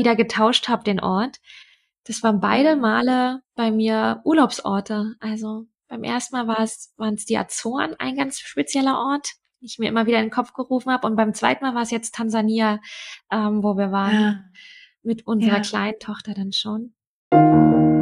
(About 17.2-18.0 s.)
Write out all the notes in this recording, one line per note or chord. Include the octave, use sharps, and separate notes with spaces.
D#3 F4 F5
D#2
D#3